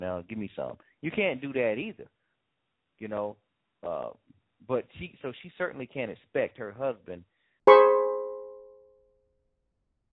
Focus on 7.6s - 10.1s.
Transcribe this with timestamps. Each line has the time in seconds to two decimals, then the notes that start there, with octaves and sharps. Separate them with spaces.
7.67 G#4 C5 B5 C#6